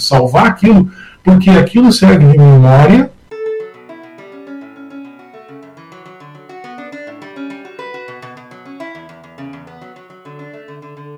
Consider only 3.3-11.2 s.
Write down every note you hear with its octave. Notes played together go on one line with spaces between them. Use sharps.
A4
A4
F#3
B2
E4
B2
G3
C#4
C#4
A2
C#4
C#4
B2
F#4
A3
C#3
F#2
E3
F#3
F#3
D3
F#3
F#4
B3
D4
D4
A2
G3
C#4
G3
F#4
B4
F#4
B2
B2
B2
F#3
C#4
E4
E2
E2
E2
C#3
E2
B3
F#3
F#3
F#3
D3
D4
A3
D3
D3
D3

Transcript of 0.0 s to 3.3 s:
salvar aquilo, porque aquilo serve de memória